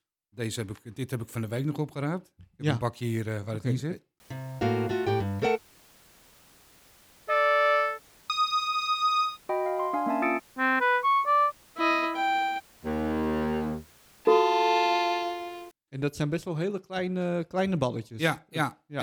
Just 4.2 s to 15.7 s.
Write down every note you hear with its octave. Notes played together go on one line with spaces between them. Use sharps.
C3
A2 A#3 F#4 F5
A3 F4 F#4
A2 G4 G5
G2
A3 A4 A#4 C#5 F#5 A5
A4 D5
D#6
F#4 D#5 G5 B5
F5
C6
D4 F5 G#5
A#3 C#4 E5 G#5 A5
F4 D#6 E6 A6 C#7 D7
C4
B4
C#6
D5
E4 D#5
G5
D#2
F4 F#4 A4 A5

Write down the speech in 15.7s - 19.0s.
En dat zijn best wel hele kleine, kleine balletjes. Ja, ja, Ja.